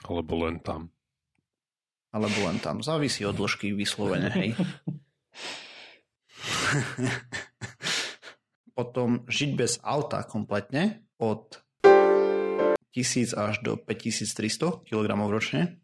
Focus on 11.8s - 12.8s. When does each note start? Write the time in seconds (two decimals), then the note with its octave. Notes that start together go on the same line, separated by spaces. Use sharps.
11.84 G3 D4 F4 G4 A4 C5
12.59 G3 D4 F4 A4 C5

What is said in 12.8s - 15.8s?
1000 až do 5300 kg ročne.